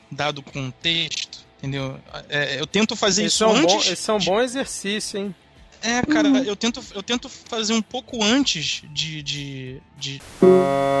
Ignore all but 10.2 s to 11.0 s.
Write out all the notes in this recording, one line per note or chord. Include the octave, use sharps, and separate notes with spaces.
C#3 F#3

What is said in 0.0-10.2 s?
dado o contexto, entendeu? É, eu tento fazer esse isso é um antes. Bom, esse é um bom exercício, hein? É, cara, uhum. eu, tento, eu tento fazer um pouco antes de. de, de